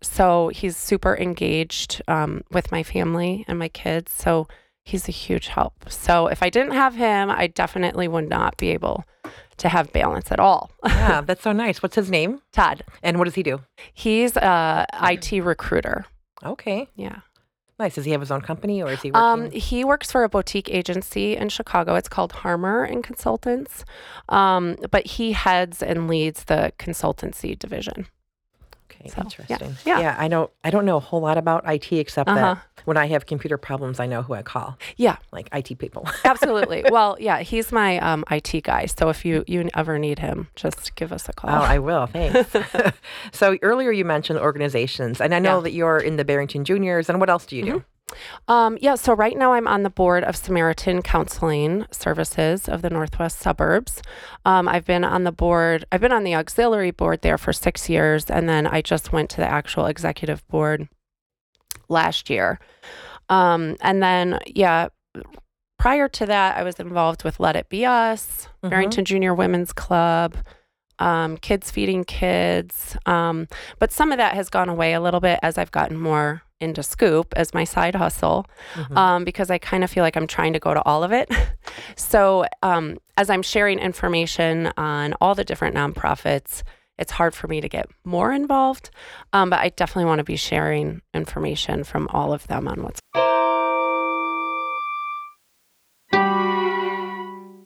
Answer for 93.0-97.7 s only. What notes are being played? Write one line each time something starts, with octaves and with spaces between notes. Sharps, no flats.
E4 A#4 C5 D6
G3 F#4 G4 B5